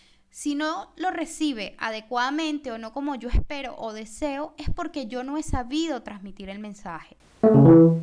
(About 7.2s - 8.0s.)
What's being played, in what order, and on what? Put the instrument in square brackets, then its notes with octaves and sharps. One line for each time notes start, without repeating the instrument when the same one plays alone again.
[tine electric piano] A3
C#3
E3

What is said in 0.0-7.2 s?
si no lo recibe adecuadamente o no como yo espero o deseo, es porque yo no he sabido transmitir el mensaje.